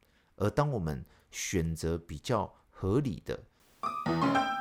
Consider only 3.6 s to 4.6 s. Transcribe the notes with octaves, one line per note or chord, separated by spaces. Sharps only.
D6 D#6
E2 E3
F1 C#4 C6
G5 E6 G6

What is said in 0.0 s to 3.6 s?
而当我们选择比较合理的、